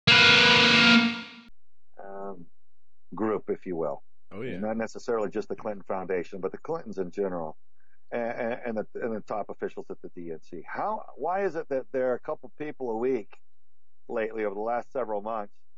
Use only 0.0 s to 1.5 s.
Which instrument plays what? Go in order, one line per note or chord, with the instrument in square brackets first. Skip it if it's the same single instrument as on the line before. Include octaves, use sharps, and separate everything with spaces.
[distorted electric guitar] A#3 B4